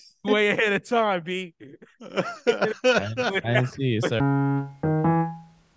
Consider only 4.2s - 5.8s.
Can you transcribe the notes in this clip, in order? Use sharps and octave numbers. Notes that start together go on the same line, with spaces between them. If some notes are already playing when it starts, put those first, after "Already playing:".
Already playing: C#3
D#3
E3